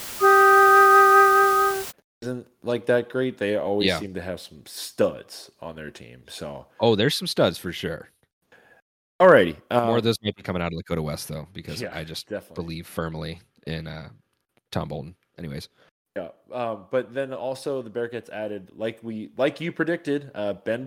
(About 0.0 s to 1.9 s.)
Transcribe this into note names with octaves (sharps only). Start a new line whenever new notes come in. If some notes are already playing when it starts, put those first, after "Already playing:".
G4 D#6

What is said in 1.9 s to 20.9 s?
isn't like that great, they always yeah. seem to have some studs on their team. So oh, there's some studs for sure. Alrighty, um, more of those may be coming out of Lakota West though, because yeah, I just definitely. believe firmly in uh, Tom Bolton. anyways. Yeah, um, but then also the Bearcats added, like we, like you predicted, uh, Ben